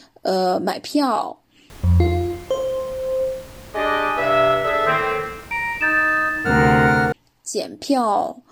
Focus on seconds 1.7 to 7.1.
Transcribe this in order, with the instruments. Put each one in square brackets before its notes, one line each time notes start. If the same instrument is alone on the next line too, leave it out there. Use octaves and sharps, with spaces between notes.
[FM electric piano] F2
F4
C5
[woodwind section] G#3 D4 G4 D5 D#5
G2 C3 B4 E5
D4 G#4 A4 E5
A2 D#3 A#3 C4
[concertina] A#5 [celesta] D7
[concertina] D#4 [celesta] G6 A6 E7
[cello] D2 C3 [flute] A#4 [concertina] F#5 F6